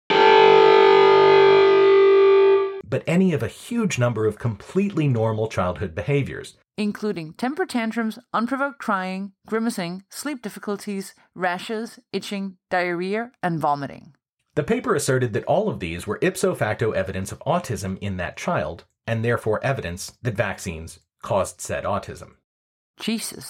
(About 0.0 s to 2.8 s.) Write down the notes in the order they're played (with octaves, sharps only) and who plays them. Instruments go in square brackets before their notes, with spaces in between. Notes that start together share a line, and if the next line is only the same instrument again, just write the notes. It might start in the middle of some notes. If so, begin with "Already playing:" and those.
[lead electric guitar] G4 A4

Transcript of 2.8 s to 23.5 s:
but any of a huge number of completely normal childhood behaviors. Including temper tantrums, unprovoked crying, grimacing, sleep difficulties, rashes, itching, diarrhea, and vomiting. The paper asserted that all of these were ipso facto evidence of autism in that child, and therefore evidence that vaccines caused said autism. Jesus,